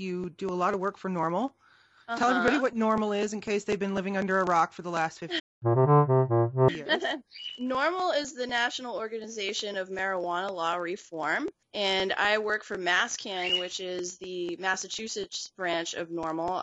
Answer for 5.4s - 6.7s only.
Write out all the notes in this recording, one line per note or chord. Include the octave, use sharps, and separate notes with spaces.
A#2
C3
D3
C3
A#2
C3